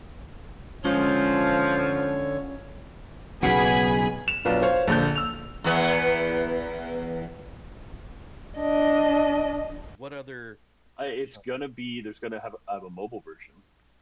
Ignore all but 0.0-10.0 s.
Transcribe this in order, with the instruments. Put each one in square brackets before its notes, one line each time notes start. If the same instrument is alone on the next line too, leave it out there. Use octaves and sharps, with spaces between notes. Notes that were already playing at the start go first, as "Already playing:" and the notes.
[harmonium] D3 C#5 [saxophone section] F3 [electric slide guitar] G#3 C#4 F4
[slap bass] B1 C#3 [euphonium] B3 [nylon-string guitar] F#4 [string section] G#4 G#5 B5
[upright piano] E7
B1 B3 D4 F4
C5 C#5 F5
A#1 D3 G6
E6 F7
[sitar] E2 B3
[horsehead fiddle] D4 D#5